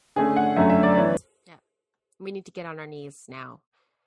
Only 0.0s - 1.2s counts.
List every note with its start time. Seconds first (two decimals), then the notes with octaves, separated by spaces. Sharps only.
0.16 D3 A3 C#4 G#4
0.36 F#5
0.57 F#2 D3 A3 C#4 E5
0.70 E5
0.83 D5
0.96 E3 B3 C#5